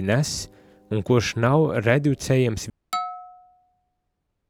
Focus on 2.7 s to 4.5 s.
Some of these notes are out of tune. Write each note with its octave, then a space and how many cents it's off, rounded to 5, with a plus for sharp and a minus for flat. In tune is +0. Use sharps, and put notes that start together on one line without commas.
F#5 -30 E6 -30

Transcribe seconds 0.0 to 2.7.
nes un kurš nav reducējams